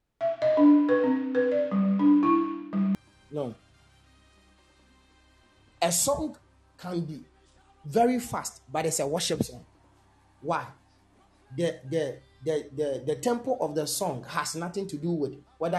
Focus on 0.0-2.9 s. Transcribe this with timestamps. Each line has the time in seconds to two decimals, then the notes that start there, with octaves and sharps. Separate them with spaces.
0.21 E5
0.42 D#5
0.57 D4
0.89 B4
1.04 C4
1.35 B4
1.52 D5
1.72 G3
1.99 D4
2.23 E4
2.73 G3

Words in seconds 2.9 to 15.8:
No. A song can be very fast, but it's a worship song. Why? The the the, the, the tempo of the song has nothing to do with whether